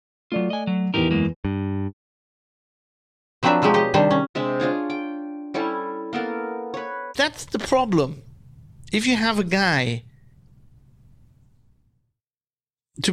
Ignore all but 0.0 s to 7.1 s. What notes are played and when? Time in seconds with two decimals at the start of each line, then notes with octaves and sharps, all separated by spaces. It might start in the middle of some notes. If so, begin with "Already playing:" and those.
0.32 F#3 A3 F4 D5
0.50 D#5 G#5
0.67 F#3
0.94 E2 E3 D#4 G4 A#4
1.11 F#2 G#3 A#3
1.45 G2
3.43 F3 F#3 C4 D4 B4 E5
3.62 B2 F3 F#3 G#3 G4
3.74 G4 D#5
3.94 C3 D#3 G3 D4 C5
4.11 C#4
4.35 C3 G#3 D4 E5
4.60 D4 F4 G#4 C#5
4.90 G5
5.54 G3 C#4 E4 A4
6.13 A#3 B3 A4 A#4
6.74 B4 C#5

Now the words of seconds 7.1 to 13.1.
that's the problem, if you have a guy to